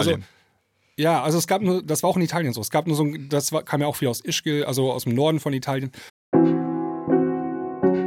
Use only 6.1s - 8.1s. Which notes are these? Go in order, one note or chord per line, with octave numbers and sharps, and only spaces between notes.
E3 C4 F#4
E3 C4 F#4
F#3 C#4 F#4